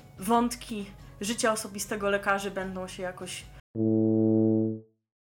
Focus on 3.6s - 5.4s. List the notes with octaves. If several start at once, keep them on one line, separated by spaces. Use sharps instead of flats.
A2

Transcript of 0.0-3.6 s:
wątki życia osobistego lekarzy będą się jakoś